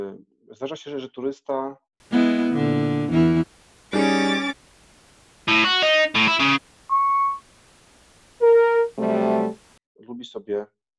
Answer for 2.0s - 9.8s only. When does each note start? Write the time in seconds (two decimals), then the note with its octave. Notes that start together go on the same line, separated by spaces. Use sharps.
2.11 G#3 B3 E4
2.53 A#2 D3
3.11 E2 E3 E4
3.93 G3 C#4 D#4 G#4 D6 A6
5.48 A2
5.64 F#4
5.82 D#4
6.15 A2
6.28 E4
6.40 C#3
6.92 C#6
8.42 A#4
8.98 C3 F#3 G3 A3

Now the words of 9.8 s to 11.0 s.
lubi sobie